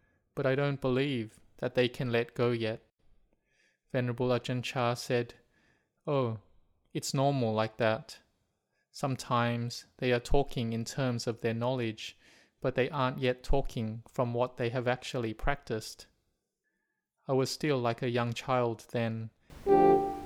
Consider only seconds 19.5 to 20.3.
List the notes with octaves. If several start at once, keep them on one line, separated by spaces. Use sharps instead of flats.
D2 D3 F3 G4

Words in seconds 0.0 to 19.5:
but I don't believe that they can let go yet. Venerable Ajahn Chah said, Oh, it's normal like that. Sometimes they are talking in terms of their knowledge, but they aren't yet talking from what they have actually practiced. I was still like a young child then,